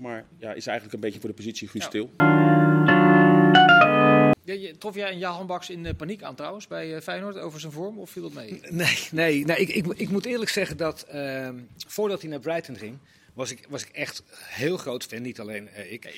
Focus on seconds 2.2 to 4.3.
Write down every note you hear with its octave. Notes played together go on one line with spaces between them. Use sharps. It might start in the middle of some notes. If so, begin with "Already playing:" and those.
Already playing: D#3 F#3 D4 F4 F5
D#3 F#3 D4 F4
F#5
F5
D3 G#3 B3 D#5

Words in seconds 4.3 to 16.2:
Ja, je, trof jij een Jahan Baks in uh, paniek aan trouwens bij uh, Feyenoord over zijn vorm? Of viel dat mee? Nee, nee, nee ik, ik, ik moet eerlijk zeggen dat ehm, voordat hij naar Brighton ging... Was ik, was ik echt heel groot fan. Niet alleen ik.